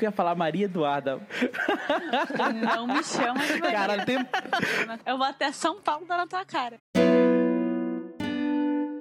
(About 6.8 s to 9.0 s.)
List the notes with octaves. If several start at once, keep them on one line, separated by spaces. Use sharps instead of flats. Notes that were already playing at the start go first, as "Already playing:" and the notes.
F#3 B3 E4 F4 B4 C#5
B3 D4